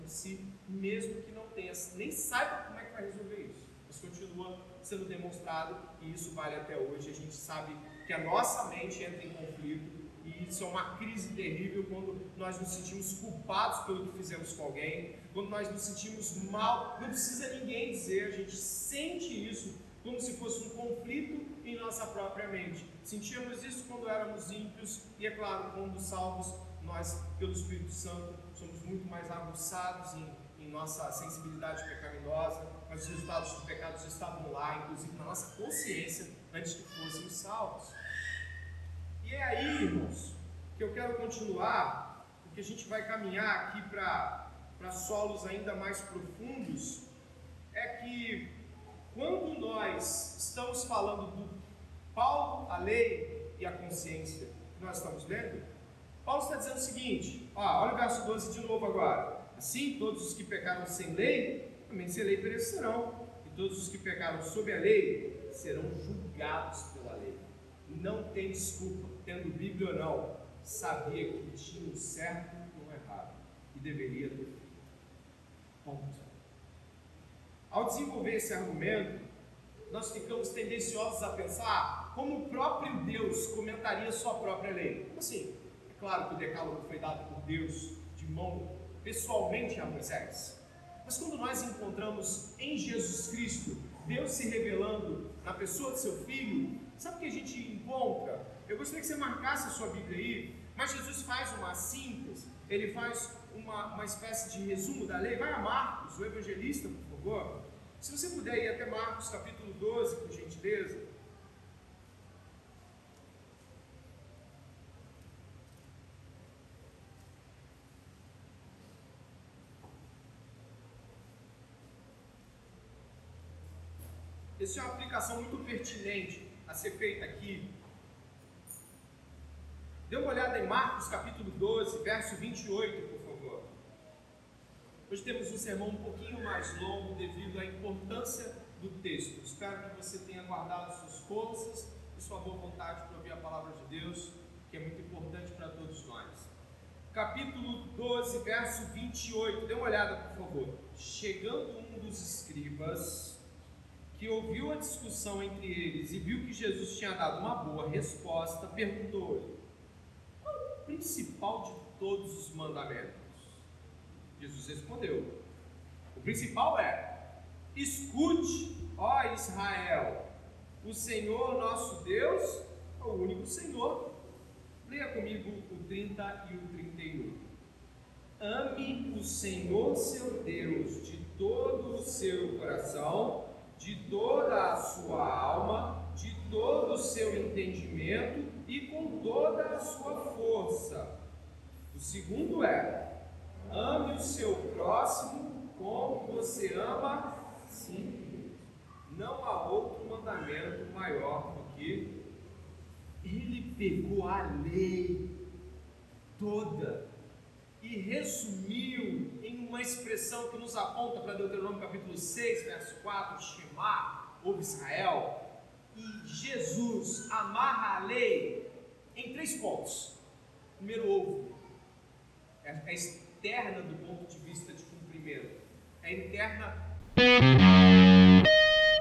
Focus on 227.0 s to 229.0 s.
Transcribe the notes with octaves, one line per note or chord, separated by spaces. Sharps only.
B3
C3
F#2
D#5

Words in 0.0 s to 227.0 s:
de si, mesmo que não tenha, nem saiba como é que vai resolver isso. Mas continua sendo demonstrado e isso vale até hoje. A gente sabe que a nossa mente entra em conflito e isso é uma crise terrível quando nós nos sentimos culpados pelo que fizemos com alguém, quando nós nos sentimos mal, não precisa ninguém dizer, a gente sente isso como se fosse um conflito em nossa própria mente. Sentíamos isso quando éramos ímpios e, é claro, quando salvos, nós, pelo Espírito Santo, somos muito mais aguçados em em nossa sensibilidade pecaminosa, mas os resultados do pecado já estavam lá, inclusive na nossa consciência, antes que fôssemos salvos. E é aí, irmãos, que eu quero continuar, porque a gente vai caminhar aqui para solos ainda mais profundos, é que quando nós estamos falando do Paulo, a lei e a consciência, que nós estamos lendo, Paulo está dizendo o seguinte, ó, olha o verso 12 de novo agora. Assim, todos os que pecaram sem lei, também sem lei perecerão. E todos os que pecaram sob a lei serão julgados pela lei. Não tem desculpa, tendo Bíblia ou não, sabia que tinha o certo e o errado. E deveria ter feito. Ponto. Ao desenvolver esse argumento, nós ficamos tendenciosos a pensar como o próprio Deus comentaria sua própria lei. Como assim? É claro que o decálogo foi dado por Deus de mão pessoalmente a Moisés. Mas quando nós encontramos em Jesus Cristo Deus se revelando na pessoa de seu filho, sabe o que a gente encontra? Eu gostaria que você marcasse a sua Bíblia aí, mas Jesus faz uma síntese, ele faz uma, uma espécie de resumo da lei. Vai a Marcos, o evangelista, por favor. Se você puder ir até Marcos capítulo 12, por gentileza. Essa é uma aplicação muito pertinente a ser feita aqui. Dê uma olhada em Marcos capítulo 12, verso 28, por favor. Hoje temos um sermão um pouquinho mais longo devido à importância do texto. Espero que você tenha guardado suas forças e sua boa vontade para ouvir a palavra de Deus, que é muito importante para todos nós. Capítulo 12, verso 28. Dê uma olhada, por favor. Chegando um dos escribas, que ouviu a discussão entre eles e viu que Jesus tinha dado uma boa resposta, perguntou-lhe: Qual é o principal de todos os mandamentos? Jesus respondeu: O principal é: Escute, ó Israel, o Senhor nosso Deus é o único Senhor. Leia comigo o 30 e o 31. Ame o Senhor seu Deus de todo o seu coração de toda a sua alma, de todo o seu entendimento e com toda a sua força. O segundo é: ame o seu próximo como você ama sim. Não há outro mandamento maior do que ele pegou a lei toda e resumiu em uma expressão que nos aponta para Deuteronômio capítulo 6, verso 4, Shema, ouve Israel, e Jesus amarra a lei em três pontos. Primeiro, ouve, é, é externa do ponto de vista de cumprimento, é interna